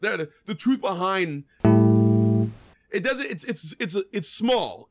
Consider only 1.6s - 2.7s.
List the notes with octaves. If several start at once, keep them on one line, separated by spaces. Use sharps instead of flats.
A2 G3 A3 E4 G4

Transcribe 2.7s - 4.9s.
it doesn't it's it's it's it's small.